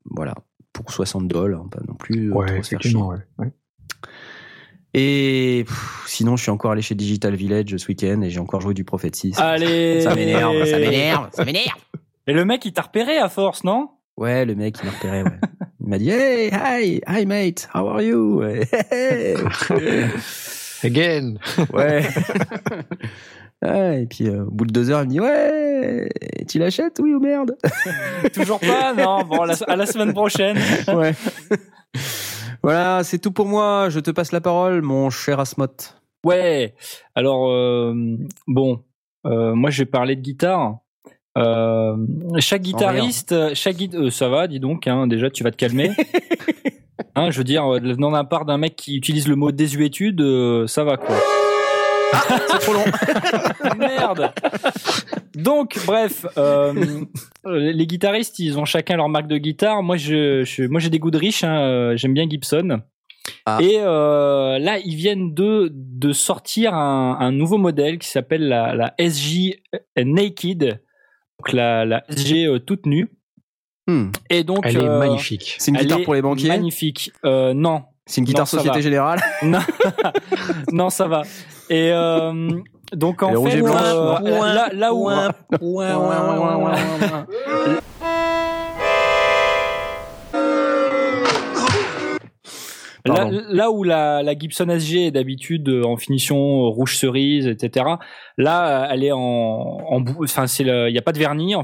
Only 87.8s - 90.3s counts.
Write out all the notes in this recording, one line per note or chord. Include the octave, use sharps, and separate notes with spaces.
E4
G#4 B4 C5 D5 E5